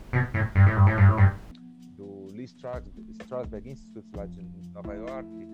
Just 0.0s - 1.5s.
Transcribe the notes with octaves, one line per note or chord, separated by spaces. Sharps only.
B2
A2
G2
A2
G2
A2
G2
A2
G2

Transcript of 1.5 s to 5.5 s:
do Lee Strasberg Institute lá de Nova York,